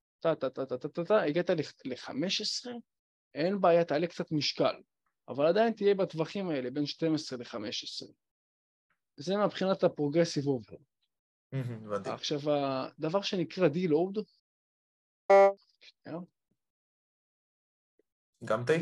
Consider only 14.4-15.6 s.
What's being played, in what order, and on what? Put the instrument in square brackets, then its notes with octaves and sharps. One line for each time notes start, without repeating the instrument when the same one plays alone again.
[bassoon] G3